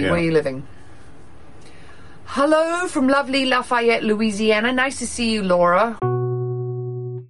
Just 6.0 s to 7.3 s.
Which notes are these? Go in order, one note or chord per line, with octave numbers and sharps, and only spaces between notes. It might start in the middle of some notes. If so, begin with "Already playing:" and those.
B2 F#4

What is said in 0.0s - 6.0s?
Yeah. Where are you living? Hello from lovely Lafayette, Louisiana. Nice to see you, Laura.